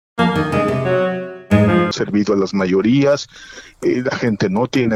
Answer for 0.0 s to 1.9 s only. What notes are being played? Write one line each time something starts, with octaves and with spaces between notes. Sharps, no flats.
F3 A#3
D#3
C#3 G#3
C3
F#3
G#2 G#3
F3